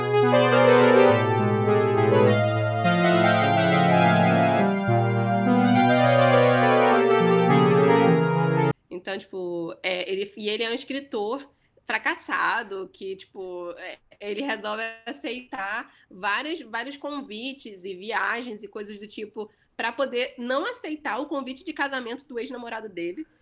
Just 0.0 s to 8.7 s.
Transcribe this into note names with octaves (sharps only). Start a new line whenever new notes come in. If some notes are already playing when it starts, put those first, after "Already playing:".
Already playing: B2 G#4
G#4
B3
C5 D5
B3 A#4 C5
A4 B4
B2 G#4 A#4
G4 A4
A2 G4 A4
G#3
G#3 G#4
A2 G#4
B4 C#5
A2 D#5 F5
A2
F3 D#5 F5
E5 F#5
A2
F5 G5
C#3 F5 G5
E5 F#5
C#3 D#5 F5
G#5
A#3 F5 G5
A#3
G3
A#2
A#2
B3
F#5
B2 F5 G5
D#5 F5
D5
B2 C#5 D#5
C5 D5
B3 B4 C#5
B2 A4 B4
A#4
A#3 G4 A4
G4 A4
F3
G4
C#3 G#4
C#3
G#4 A#4
E3
E3
A4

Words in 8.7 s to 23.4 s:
Então, tipo, é, ele, e ele é um escritor fracassado, que, tipo, é, ele resolve aceitar vários, vários convites e viagens e coisas do tipo para poder não aceitar o convite de casamento do ex-namorado dele.